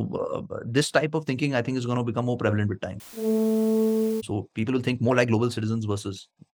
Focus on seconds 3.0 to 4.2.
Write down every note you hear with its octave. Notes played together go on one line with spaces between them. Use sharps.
A3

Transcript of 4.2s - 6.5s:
So people will think more like global citizens versus,